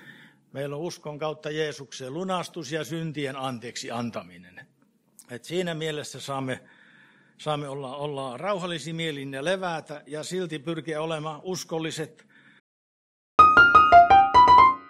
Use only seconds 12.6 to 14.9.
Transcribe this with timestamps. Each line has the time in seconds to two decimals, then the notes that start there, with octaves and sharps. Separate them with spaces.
13.39 D#6
13.57 F6
13.75 D#6
13.92 F5
14.10 G5
14.34 B5
14.48 B5
14.58 C6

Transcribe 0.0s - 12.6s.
Meillä on uskon kautta Jeesukseen lunastus ja syntien anteeksi antaminen. Et siinä mielessä saamme saamme olla, olla rauhallisia mielin ja levätä ja silti pyrkiä olemaan uskolliset,